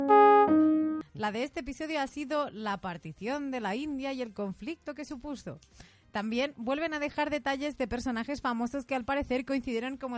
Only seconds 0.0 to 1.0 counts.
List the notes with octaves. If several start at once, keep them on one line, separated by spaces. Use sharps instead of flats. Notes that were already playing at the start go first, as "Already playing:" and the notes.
Already playing: C#4
G#4
D#4